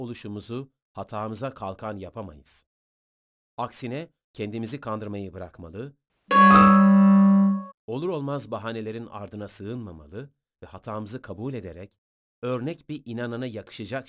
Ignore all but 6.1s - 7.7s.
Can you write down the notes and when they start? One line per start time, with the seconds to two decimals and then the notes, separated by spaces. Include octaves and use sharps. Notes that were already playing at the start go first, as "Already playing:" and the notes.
6.31 G3 C#5
6.51 D#6 E6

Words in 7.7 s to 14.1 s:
olur olmaz bahanelerin ardına sığınmamalı ve hatamızı kabul ederek örnek bir inanana yakışacak